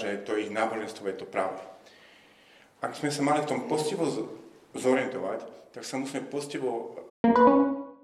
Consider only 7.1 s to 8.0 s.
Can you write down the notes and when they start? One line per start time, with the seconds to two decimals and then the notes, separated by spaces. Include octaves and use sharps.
7.24 A#3
7.35 B4
7.47 C#4